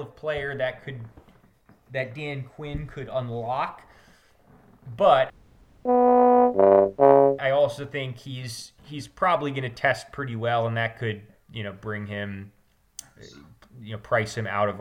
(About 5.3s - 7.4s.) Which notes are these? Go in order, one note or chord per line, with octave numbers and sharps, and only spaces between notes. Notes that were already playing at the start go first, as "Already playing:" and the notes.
B3
G2
C#3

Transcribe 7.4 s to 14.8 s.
I also think he's he's probably going to test pretty well, and that could you know bring him you know price him out of